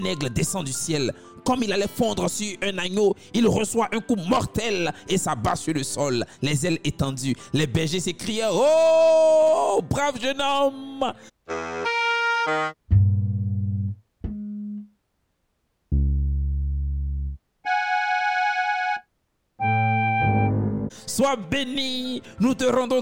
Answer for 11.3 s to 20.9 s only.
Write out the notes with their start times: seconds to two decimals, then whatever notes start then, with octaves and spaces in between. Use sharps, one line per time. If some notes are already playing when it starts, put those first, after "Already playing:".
11.48 E2
11.84 A#4
12.47 D#3
12.91 G2 A#2
14.24 G#3
15.92 C#2
17.65 F#5 G#5
19.59 A2 G5
20.20 G#1 D2